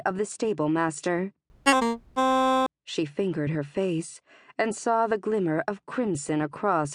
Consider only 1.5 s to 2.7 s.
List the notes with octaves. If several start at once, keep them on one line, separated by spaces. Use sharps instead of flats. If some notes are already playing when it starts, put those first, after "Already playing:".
C#4
C4
A#3
C4